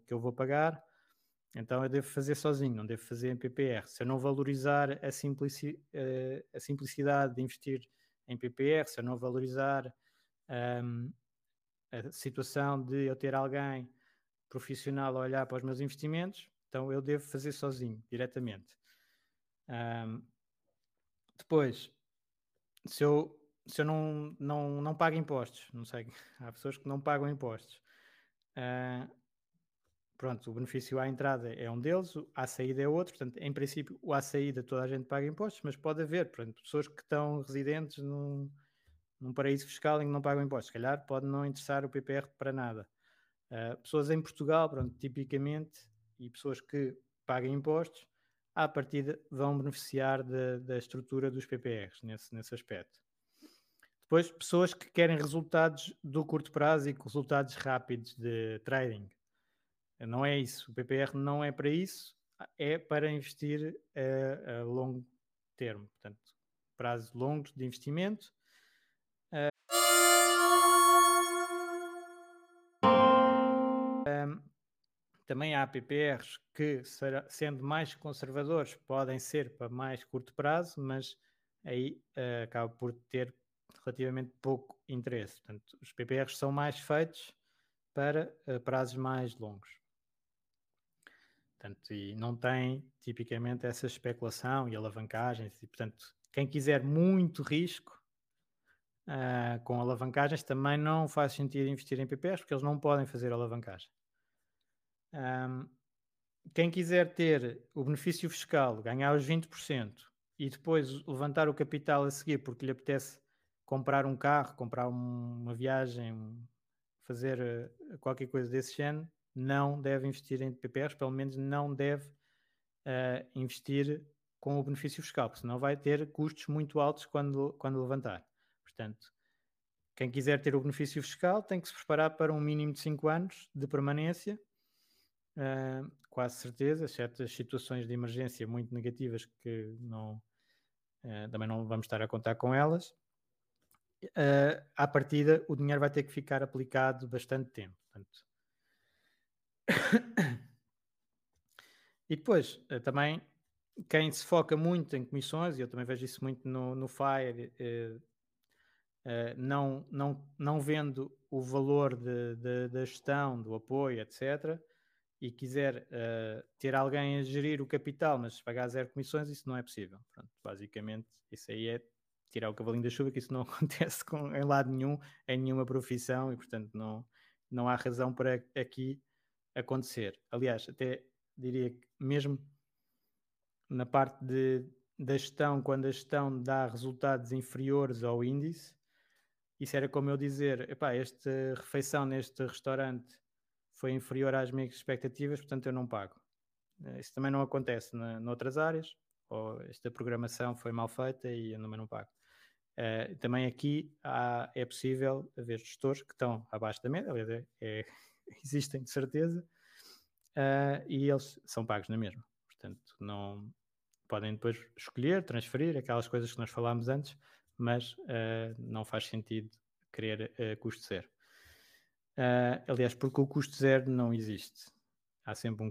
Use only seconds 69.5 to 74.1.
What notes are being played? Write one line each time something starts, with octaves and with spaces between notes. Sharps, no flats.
F4 D5 D#5 F5
C#6
A#3 C4